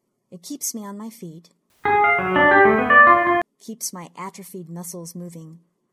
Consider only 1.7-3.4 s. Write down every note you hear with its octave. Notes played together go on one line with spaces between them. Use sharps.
G#4
F5
F#3
D4
G4
A3
B3
D5
F4
F4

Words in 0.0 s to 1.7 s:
It keeps me on my feet,